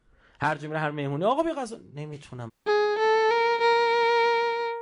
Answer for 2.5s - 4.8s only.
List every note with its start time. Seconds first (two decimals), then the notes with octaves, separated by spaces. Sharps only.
2.67 G#4
2.99 A4
3.31 A#4
3.62 A#4